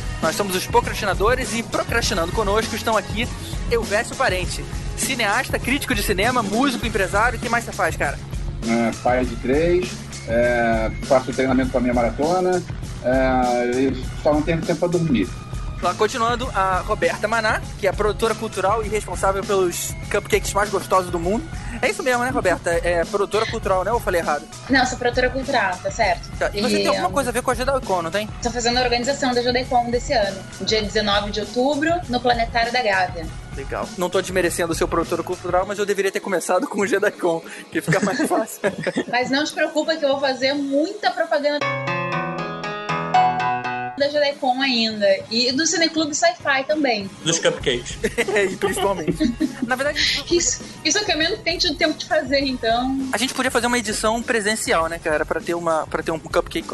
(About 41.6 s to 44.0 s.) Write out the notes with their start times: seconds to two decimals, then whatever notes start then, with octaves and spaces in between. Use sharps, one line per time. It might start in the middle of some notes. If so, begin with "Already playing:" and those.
41.61 C3 C#5
41.87 F3
42.12 E2
42.38 G#3
42.63 G#3
42.89 E2
43.14 B2 F#5
43.40 B2
43.64 B2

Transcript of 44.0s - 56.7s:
da Jodecom ainda. E do Cineclube Sci-Fi também. Dos cupcakes. É, e principalmente. Na verdade, Isso, isso é o que eu menos tenho tempo de fazer, então. a gente podia fazer uma edição presencial, né, cara? Pra ter, uma, pra ter um cupcake